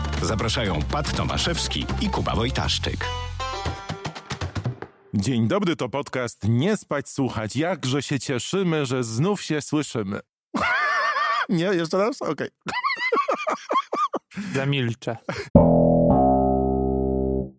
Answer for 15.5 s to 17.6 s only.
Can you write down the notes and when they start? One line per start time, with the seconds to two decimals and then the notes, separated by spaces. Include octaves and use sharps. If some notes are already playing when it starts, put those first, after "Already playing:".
15.55 E1
16.09 C2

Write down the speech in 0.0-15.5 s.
Zapraszają Pat Tomaszewski i Kuba Wojtaszczyk. Dzień dobry, to podcast Nie spać, słuchać. Jakże się cieszymy, że znów się słyszymy. Nie, jeszcze raz? Okej. Zamilczę.